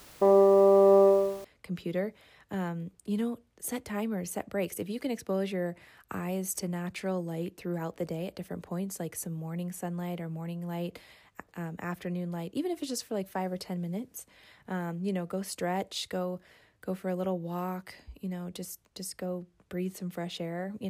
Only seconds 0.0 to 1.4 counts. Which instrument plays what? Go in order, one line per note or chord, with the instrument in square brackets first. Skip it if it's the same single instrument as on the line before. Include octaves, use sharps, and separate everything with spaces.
[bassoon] G3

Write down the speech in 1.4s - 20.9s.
computer. Um, you know, set timers, set breaks. If you can expose your eyes to natural light throughout the day at different points, like some morning sunlight or morning light, um, afternoon light, even if it's just for like five or 10 minutes, um, you know, go stretch, go go for a little walk, you know, just just go breathe some fresh air, you